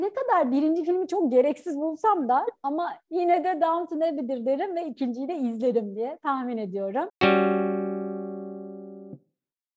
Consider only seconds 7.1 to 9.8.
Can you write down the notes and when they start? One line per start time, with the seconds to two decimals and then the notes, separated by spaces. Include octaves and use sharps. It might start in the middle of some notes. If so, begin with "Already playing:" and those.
7.21 G3 C#4 F#4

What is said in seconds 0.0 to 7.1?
ne kadar birinci filmi çok gereksiz bulsam da ama yine de Downton Abbey'dir derim ve ikinciyi de izlerim diye tahmin ediyorum.